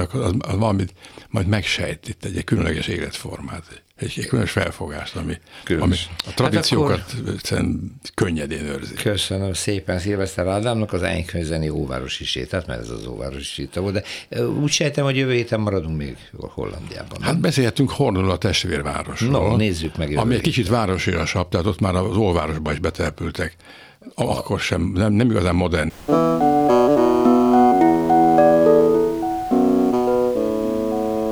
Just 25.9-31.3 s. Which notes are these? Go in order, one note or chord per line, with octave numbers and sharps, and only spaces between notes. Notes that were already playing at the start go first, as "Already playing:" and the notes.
D3
E3 B3
D3 F#5
B2 D5
D3
B2 E4
B3
F#5
F#2
E2 E4
F#5
D5
A4
E4
F#5
F#2 B3
F#5
B2
B4
A2 D4
B3
F#5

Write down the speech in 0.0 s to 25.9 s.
az, az valamit majd megsejt itt egy, egy különleges életformát, egy, egy különös felfogást, ami, ami a tradíciókat hát akkor... könnyedén őrzi. Köszönöm szépen Szilveszter Ádámnak az Enközeni óvárosi sétát, mert ez az óvárosi séta volt, de úgy sejtem, hogy jövő héten maradunk még Hollandiában. Hát beszélhetünk Hornul a testvérvárosról. No, nézzük meg. Ami egy kicsit városiasabb, tehát ott már az óvárosba is betelepültek akkor sem, nem, nem igazán modern